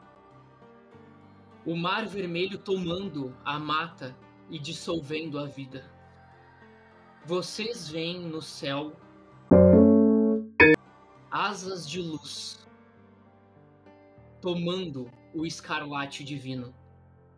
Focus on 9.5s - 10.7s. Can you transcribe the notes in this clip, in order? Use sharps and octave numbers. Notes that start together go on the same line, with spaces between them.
F#2 C5 D5
A3 C#4
D#3 A#4 G#6 A6 C#7 D#7